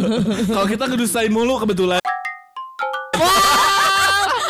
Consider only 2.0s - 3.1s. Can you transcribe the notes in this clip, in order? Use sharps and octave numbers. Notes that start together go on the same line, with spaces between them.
F#5 G5 D6 E6 G#6 A#6
D#6 A#6 C7
C6
C5 G#5 A5 E6 F6
D6 F#6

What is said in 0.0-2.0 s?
Kalau kita ngedustain mulu kebetulan.